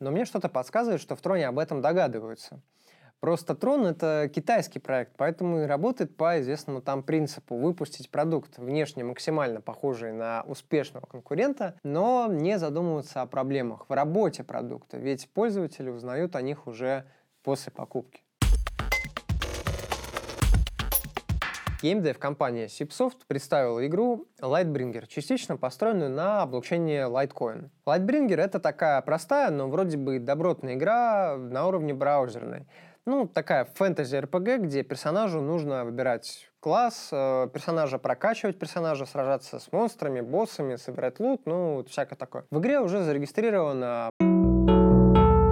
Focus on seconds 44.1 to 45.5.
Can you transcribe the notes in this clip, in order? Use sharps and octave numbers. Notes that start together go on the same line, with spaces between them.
F#3 E4
B1
F#3 A4
B1
D#2 A4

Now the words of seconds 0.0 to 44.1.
но мне что-то подсказывает, что в Троне об этом догадываются. Просто Трон— это китайский проект, поэтому и работает по известному там принципу выпустить продукт внешне максимально похожий на успешного конкурента, но не задумываться о проблемах в работе продукта, ведь пользователи узнают о них уже после покупки. GameDev компания Sipsoft представила игру Lightbringer, частично построенную на блокчейне Litecoin. Lightbringer— это такая простая, но вроде бы добротная игра на уровне браузерной. Ну, такая фэнтези-РПГ, где персонажу нужно выбирать класс, э, персонажа прокачивать персонажа, сражаться с монстрами, боссами, собирать лут, ну, всякое такое. В игре уже зарегистрировано